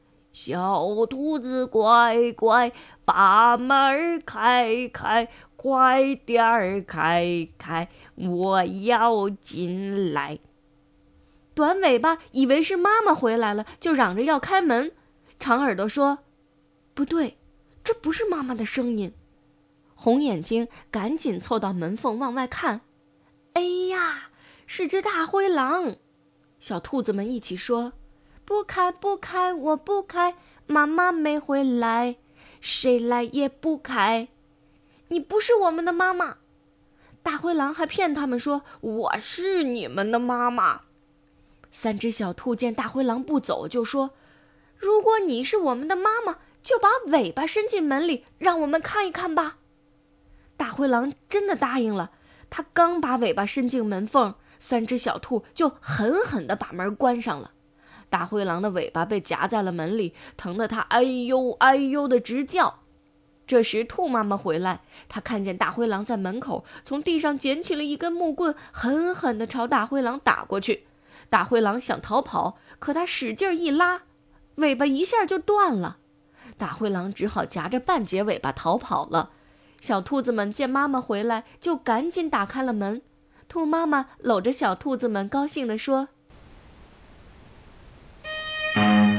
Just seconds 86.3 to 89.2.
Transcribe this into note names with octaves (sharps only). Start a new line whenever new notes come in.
D#5
G#2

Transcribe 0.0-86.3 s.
小兔子乖乖，把门开开，快点儿开开，我要进来。短尾巴以为是妈妈回来了，就嚷着要开门。长耳朵说：“不对，这不是妈妈的声音。”红眼睛赶紧凑到门缝往外看，哎呀，是只大灰狼！小兔子们一起说。不开不开，我不开，妈妈没回来，谁来也不开。你不是我们的妈妈。大灰狼还骗他们说我是你们的妈妈。三只小兔见大灰狼不走，就说：“如果你是我们的妈妈，就把尾巴伸进门里，让我们看一看吧。”大灰狼真的答应了。他刚把尾巴伸进门缝，三只小兔就狠狠地把门关上了。大灰狼的尾巴被夹在了门里，疼得它哎呦哎呦的直叫。这时，兔妈妈回来，她看见大灰狼在门口，从地上捡起了一根木棍，狠狠地朝大灰狼打过去。大灰狼想逃跑，可它使劲一拉，尾巴一下就断了。大灰狼只好夹着半截尾巴逃跑了。小兔子们见妈妈回来，就赶紧打开了门。兔妈妈搂着小兔子们，高兴地说。